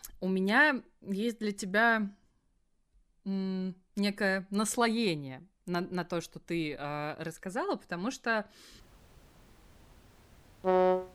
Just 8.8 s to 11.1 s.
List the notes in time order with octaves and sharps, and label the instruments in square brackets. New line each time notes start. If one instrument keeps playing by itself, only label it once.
[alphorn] F#3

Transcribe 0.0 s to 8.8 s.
У меня есть для тебя некое наслоение на, на то, что ты а, рассказала, потому что